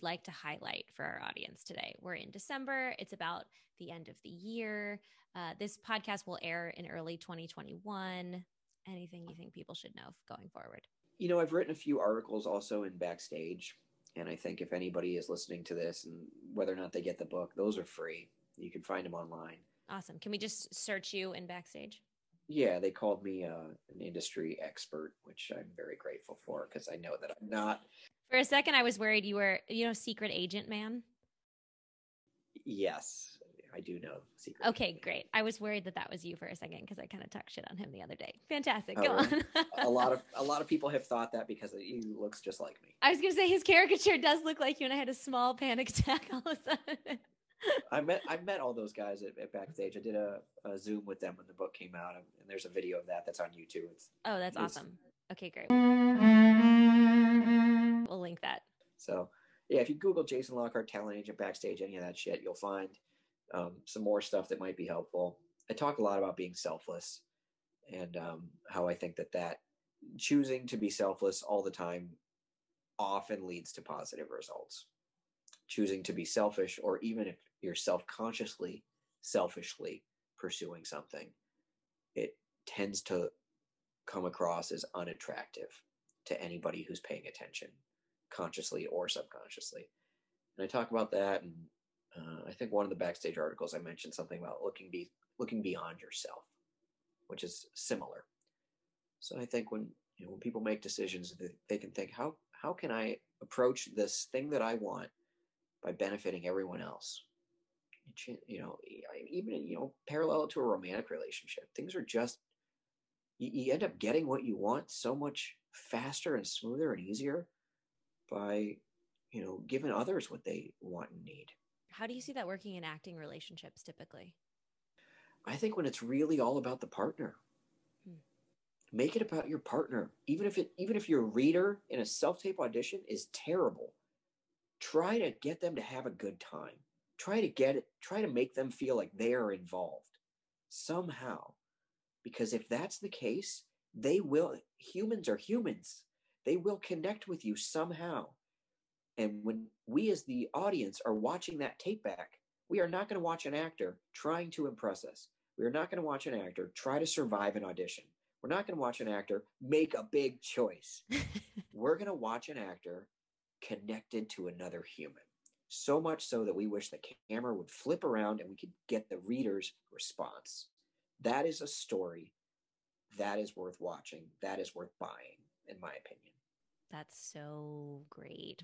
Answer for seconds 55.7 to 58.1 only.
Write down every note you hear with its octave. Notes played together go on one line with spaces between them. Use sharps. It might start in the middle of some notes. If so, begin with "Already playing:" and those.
Already playing: B3
A3
A#3
A#3